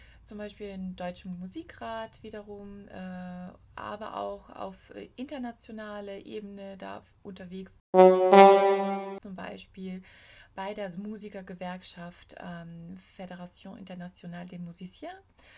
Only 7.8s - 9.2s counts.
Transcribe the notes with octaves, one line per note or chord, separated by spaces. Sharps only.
F#3
G3